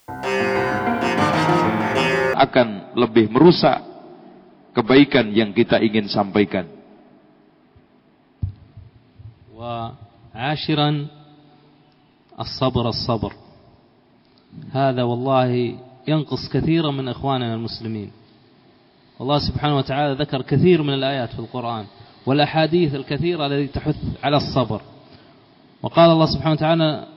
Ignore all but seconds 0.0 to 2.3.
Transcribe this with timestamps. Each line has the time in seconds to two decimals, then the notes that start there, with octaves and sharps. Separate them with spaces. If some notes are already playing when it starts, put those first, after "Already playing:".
0.08 C2
0.23 C3 G3
0.39 A#2
0.55 C2
0.71 G#2
0.86 A#3
1.01 C3 F3
1.17 G#2 D3
1.33 B1 D#3
1.48 D#3 F3
1.64 A2
1.80 B1 C3
1.95 E2 C3
2.11 F#3